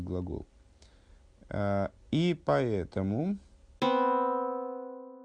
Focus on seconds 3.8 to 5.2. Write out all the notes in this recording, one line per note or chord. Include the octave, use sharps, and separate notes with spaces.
B3 C4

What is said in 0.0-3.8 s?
глагол. А, и поэтому